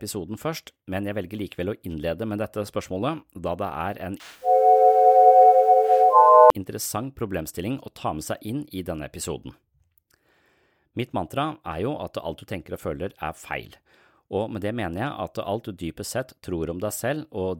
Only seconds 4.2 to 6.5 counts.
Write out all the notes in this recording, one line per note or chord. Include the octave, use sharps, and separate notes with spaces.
A4 C5 F#5
B4 D#5 A5 C6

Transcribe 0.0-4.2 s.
episoden først, men jeg velger likevel å innlede med dette spørsmålet, da det er en